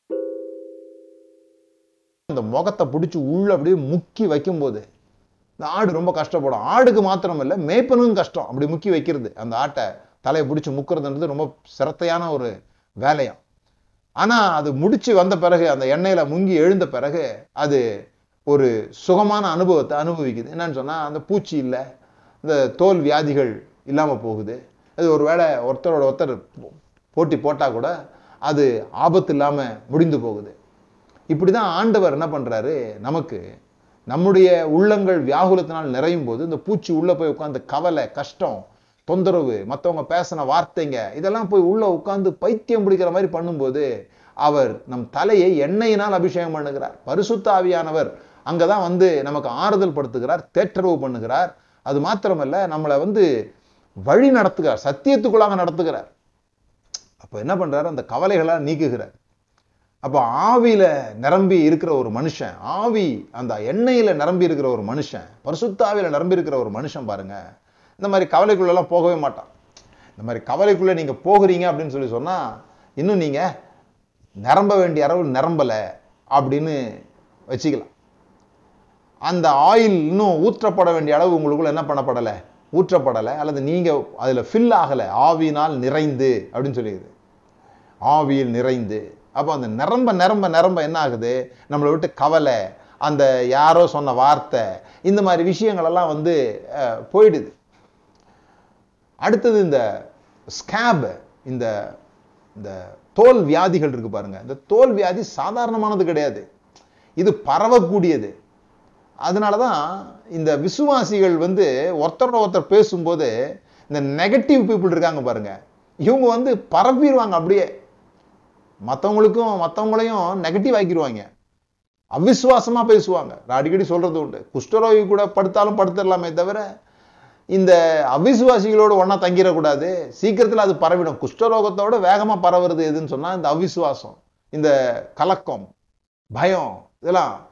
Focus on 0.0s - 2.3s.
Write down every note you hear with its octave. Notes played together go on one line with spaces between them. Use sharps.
E4 G4 G#4 B4 C5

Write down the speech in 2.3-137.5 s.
இந்த முகத்தை பிடிச்சி உள்ளே அப்படியே முக்கி வைக்கும்போது இந்த ஆடு ரொம்ப கஷ்டப்படும். ஆடுக்கு மாத்திரம் இல்லை மேய்ப்பனுக்கும் கஷ்டம். அப்படி முக்கி வைக்கிறது. அந்த ஆட்டை தலையை பிடிச்சி முக்கிறதுன்றது ரொம்ப சிரத்தையான ஒரு வேலையாம். ஆனா அது முடிச்சு வந்த பிறகு அந்த எண்ணெயில முங்கி எழுந்த பிறகு அது ஒரு சுகமான அனுபவத்தை அனுபவிக்குது. என்னன்னு சொன்னால் அந்த பூச்சி இல்லை இந்த தோல் வியாதிகள் இல்லாமல் போகுது. அது ஒரு வேளை ஒருத்தரோட ஒருத்தர் போட்டி போட்டால் கூட அது ஆபத்து இல்லாமல் முடிந்து போகுது. இப்படி தான் ஆண்டவர் என்ன பண்ணுறாரு நமக்கு நம்முடைய உள்ளங்கள் வியாகுலத்தினால் நிறையும் போது இந்த பூச்சி உள்ளே போய் உட்காந்து கவலை கஷ்டம் தொந்தரவு மற்றவங்க பேசின வார்த்தைங்க இதெல்லாம் போய் உள்ளே உட்காந்து பைத்தியம் பிடிக்கிற மாதிரி பண்ணும்போது அவர் நம் தலையை எண்ணெயினால் அபிஷேகம் பண்ணுகிறார். பரிசுத்த அங்கே தான் வந்து நமக்கு ஆறுதல் படுத்துகிறார் தேற்றரவு பண்ணுகிறார். அது மாத்திரமல்ல நம்மளை வந்து வழி நடத்துகிறார் சத்தியத்துக்குள்ளாக நடத்துகிறார். அப்போ என்ன பண்ணுறாரு அந்த கவலைகளாக நீக்குகிறார். அப்போ ஆவியில் நிரம்பி இருக்கிற ஒரு மனுஷன் ஆவி அந்த எண்ணெயில் நிரம்பி இருக்கிற ஒரு மனுஷன் பரிசுத்தாவில நிரம்பி இருக்கிற ஒரு மனுஷன் பாருங்க இந்த மாதிரி கவலைக்குள்ளெல்லாம் போகவே மாட்டான். இந்த மாதிரி கவலைக்குள்ளே நீங்கள் போகிறீங்க அப்படின்னு சொல்லி சொன்னால் இன்னும் நீங்கள் நிரம்ப வேண்டிய அளவு நிரம்பலை அப்படின்னு வச்சுக்கலாம். அந்த ஆயில் இன்னும் ஊற்றப்பட வேண்டிய அளவு உங்களுக்குள்ள என்ன பண்ணப்படலை? ஊற்றப்படலை. அல்லது நீங்கள் அதில் ஃபில் ஆகலை. ஆவியினால் நிறைந்து அப்படின்னு சொல்லிடுது ஆவியில் நிறைந்து. அப்போ அந்த நிரம்ப நிரம்ப நிரம்ப என்ன ஆகுது? நம்மளை விட்டு கவலை அந்த யாரோ சொன்ன வார்த்தை இந்த மாதிரி விஷயங்களெல்லாம் வந்து போயிடுது. அடுத்தது இந்த ஸ்கேப் இந்த இந்த தோல் வியாதிகள் இருக்கு பாருங்க. இந்த தோல் வியாதி சாதாரணமானது கிடையாது. இது பரவக்கூடியது. அதனால தான் இந்த விசுவாசிகள் வந்து ஒருத்தரோட ஒருத்தர் பேசும்போது இந்த நெகட்டிவ் பீப்புள் இருக்காங்க பாருங்க. இவங்க வந்து பரப்பிடுவாங்க அப்படியே. மற்றவங்களுக்கும் மற்றவங்களையும் நெகட்டிவ் ஆக்கிடுவாங்க. அவிஸ்வாசமாக பேசுவாங்க. நான் அடிக்கடி சொல்கிறது உண்டு. குஷ்டரோகி கூட படுத்தாலும் படுத்துடலாமே தவிர இந்த அவிசுவாசிகளோடு ஒன்றா தங்கிடக்கூடாது. சீக்கிரத்தில் அது பரவிடும். குஷ்டரோகத்தோட வேகமாக பரவுறது எதுன்னு சொன்னால் இந்த அவிசுவாசம் இந்த கலக்கம் பயம் இதெல்லாம்